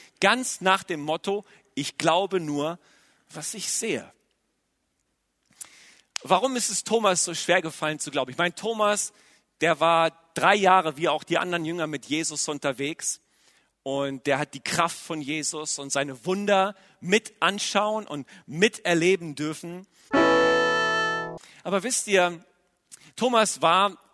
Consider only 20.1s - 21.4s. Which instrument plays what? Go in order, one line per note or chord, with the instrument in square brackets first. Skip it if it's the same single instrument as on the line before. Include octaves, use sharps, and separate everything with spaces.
[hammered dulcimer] B2 E3 [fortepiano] C#4 E4 [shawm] A4